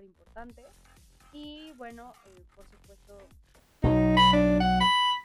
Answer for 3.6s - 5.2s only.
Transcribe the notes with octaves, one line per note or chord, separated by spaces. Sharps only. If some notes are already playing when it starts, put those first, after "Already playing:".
B1 B2 F#3 D#4
B5
D4
F#5
B5